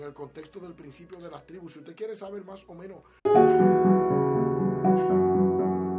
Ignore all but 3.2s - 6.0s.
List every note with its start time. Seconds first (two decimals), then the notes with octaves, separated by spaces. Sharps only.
3.25 G#4
3.34 D#2 F#4
3.60 E3
3.85 E3
4.10 C#3
4.35 D#2
4.59 E3
4.84 E3 F#4
5.09 F#2
5.35 E3
5.59 F#2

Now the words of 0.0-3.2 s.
el contexto del principio de las tribus. Si usted quiere saber más o menos